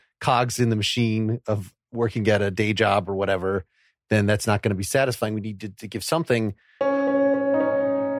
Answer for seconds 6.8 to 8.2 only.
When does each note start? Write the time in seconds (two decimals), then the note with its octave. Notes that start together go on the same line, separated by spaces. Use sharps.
6.81 C#4
7.07 C#4
7.34 C#4
7.54 D#4
7.60 C#4